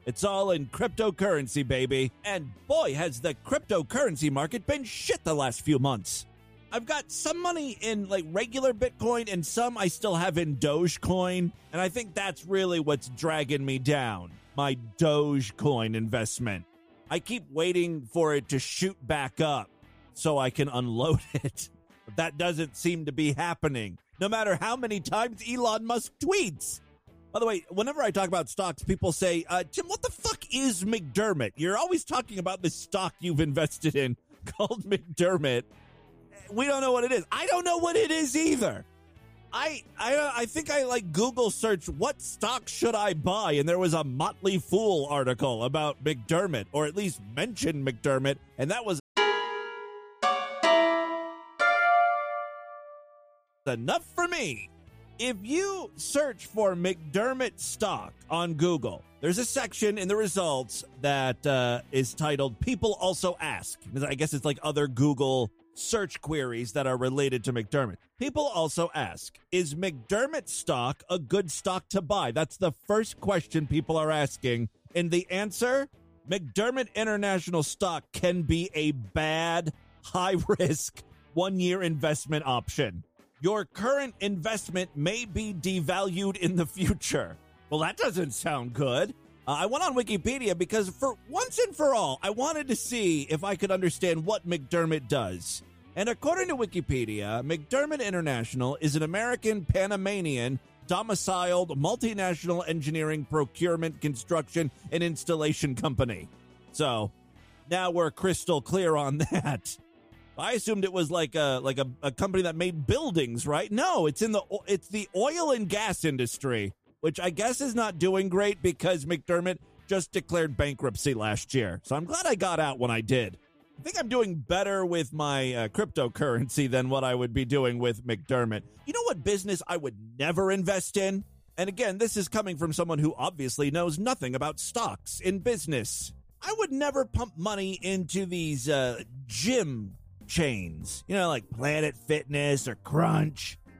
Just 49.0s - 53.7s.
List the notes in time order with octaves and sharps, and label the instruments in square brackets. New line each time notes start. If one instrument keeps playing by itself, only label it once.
[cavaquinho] G#4 A#4 B5
C#5 F#5 D6
E4 A#5 D6
[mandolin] D5 F5